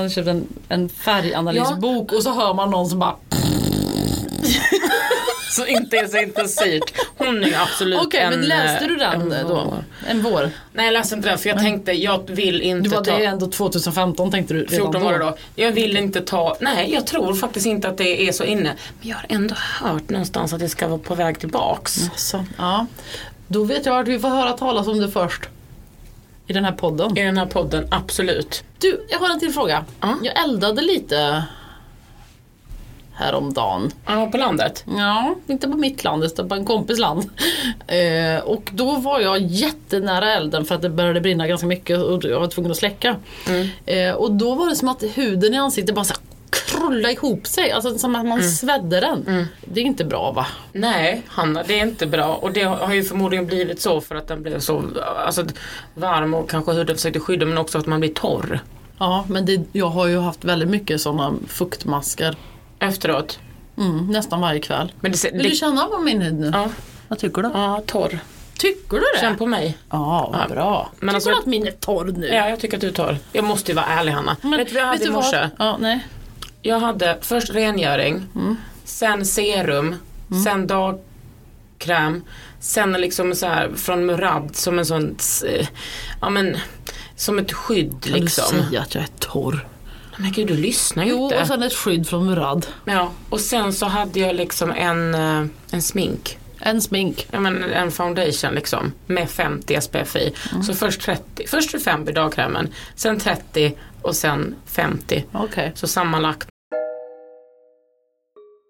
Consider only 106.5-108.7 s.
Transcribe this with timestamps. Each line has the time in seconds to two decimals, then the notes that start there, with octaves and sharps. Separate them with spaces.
106.72 D#4 B4 D#5 F#5 G5
108.36 G#4